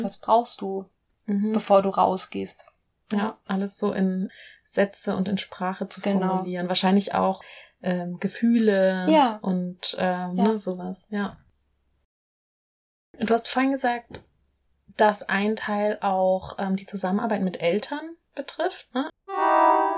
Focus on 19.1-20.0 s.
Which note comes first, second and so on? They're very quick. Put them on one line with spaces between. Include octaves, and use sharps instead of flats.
G4 F#4 D#4 E4